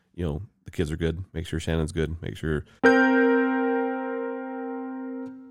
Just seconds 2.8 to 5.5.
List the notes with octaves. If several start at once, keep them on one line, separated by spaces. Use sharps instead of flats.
C4 A#4 G6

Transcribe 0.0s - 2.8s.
you know the kids are good, make sure Shannon's good, make sure